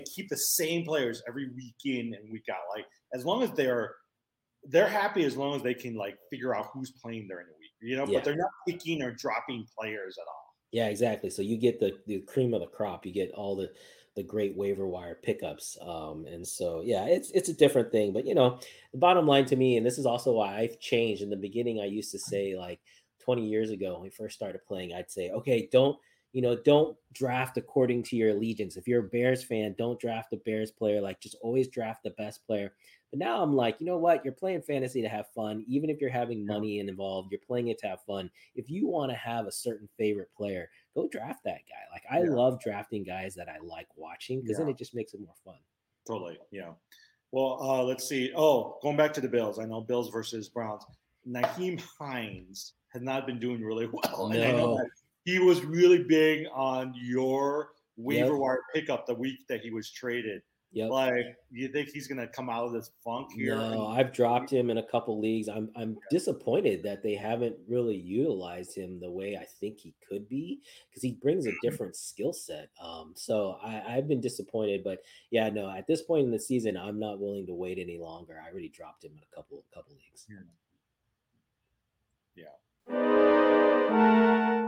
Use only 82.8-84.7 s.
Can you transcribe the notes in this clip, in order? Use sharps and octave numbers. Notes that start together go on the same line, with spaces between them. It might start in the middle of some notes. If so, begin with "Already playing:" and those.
B3 D#4 G#4 C5 D5 D#5
A3 A#4 F#5 A5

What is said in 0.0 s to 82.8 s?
keep the same players every week in and week out. Like as long as they're they're happy as long as they can like figure out who's playing during the week, you know. But they're not picking or dropping players at all. Yeah, exactly. So you get the the cream of the crop. You get all the the great waiver wire pickups. Um, and so yeah, it's it's a different thing. But you know, the bottom line to me, and this is also why I've changed. In the beginning, I used to say like 20 years ago when we first started playing, I'd say, okay, don't you know, don't draft according to your allegiance. If you're a Bears fan, don't draft a Bears player. Like, just always draft the best player. But now I'm like, you know what? You're playing fantasy to have fun. Even if you're having money involved, you're playing it to have fun. If you want to have a certain favorite player, go draft that guy. Like, I yeah. love drafting guys that I like watching because yeah. then it just makes it more fun. Totally. Yeah. Well, uh, let's see. Oh, going back to the Bills. I know Bills versus Browns. Nyheim Hines has not been doing really well. No. And I know that he was really big on your waiver yep. wire pickup the week that he was traded. Yep. Like, you think he's going to come out of this funk here? No, I've dropped him in a couple leagues. I'm I'm yeah. disappointed that they haven't really utilized him the way I think he could be because he brings a mm-hmm. different skill set. Um, so I, I've been disappointed, but yeah, no, at this point in the season, I'm not willing to wait any longer. I already dropped him in a couple couple leagues. Yeah. yeah.